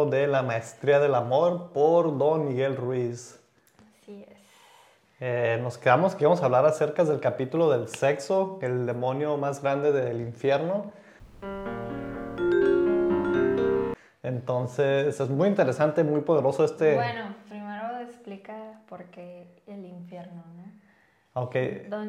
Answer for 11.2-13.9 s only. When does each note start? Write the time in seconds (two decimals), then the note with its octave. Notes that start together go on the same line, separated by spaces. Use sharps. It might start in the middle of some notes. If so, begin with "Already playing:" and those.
11.42 G3
11.66 A#2
11.90 C#4
12.14 A#2
12.38 F3 F4
12.52 G4
12.61 C#4 F4
12.86 G#3
13.10 G2
13.25 F4
13.34 C3 G4
13.57 A#3 G4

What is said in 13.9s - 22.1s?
Entonces es muy interesante, muy poderoso este... Bueno, primero explica por qué el infierno, ¿no? Ok.